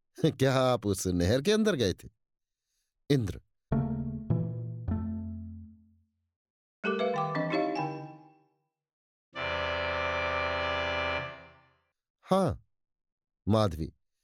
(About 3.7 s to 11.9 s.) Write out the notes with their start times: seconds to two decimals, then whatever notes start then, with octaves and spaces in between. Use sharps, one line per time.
3.72 D#1 C#3 A3 A#3
4.30 A#2 E3
4.88 F2 A3
6.84 G3 A3 G4 A4 A#4 D6
6.99 B4 E5 F5
7.14 D#3 G5 D6
7.35 E3 C4 D4 D#5
7.50 D#4 E4 G4 C#5 D#5 F5
7.76 D3 G5 G#5
9.35 E2 C3 D5